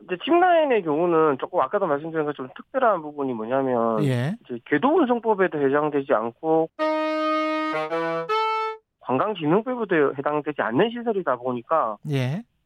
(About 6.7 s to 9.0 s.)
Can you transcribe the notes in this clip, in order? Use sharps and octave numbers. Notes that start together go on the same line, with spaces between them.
D#4
D#3
E3
A4